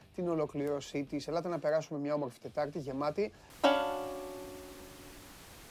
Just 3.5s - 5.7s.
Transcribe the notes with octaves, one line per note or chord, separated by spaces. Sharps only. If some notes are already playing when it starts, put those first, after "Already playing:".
C#4 D4 F#4 F5 B5